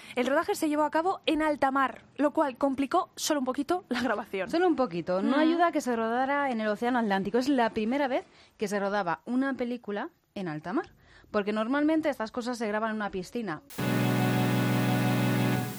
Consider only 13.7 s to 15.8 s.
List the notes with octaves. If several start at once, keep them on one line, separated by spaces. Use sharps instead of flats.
B2 D3 F#3 G#3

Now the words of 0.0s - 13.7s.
El rodaje se llevó a cabo en alta mar, lo cual complicó solo un poquito la grabación. Solo un poquito. No ayuda a que se rodara en el Océano Atlántico. Es la primera vez que se rodaba una película en alta mar. Porque normalmente estas cosas se graban en una piscina.